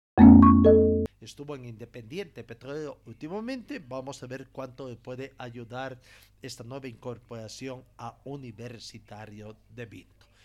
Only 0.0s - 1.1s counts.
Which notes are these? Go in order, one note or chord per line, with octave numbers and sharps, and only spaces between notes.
F2 A3 B3 C#4
C#6
A4 D#5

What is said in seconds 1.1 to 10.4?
estuvo en Independiente Petrolero últimamente. Vamos a ver cuánto le puede ayudar esta nueva incorporación a Universitario de Vinto.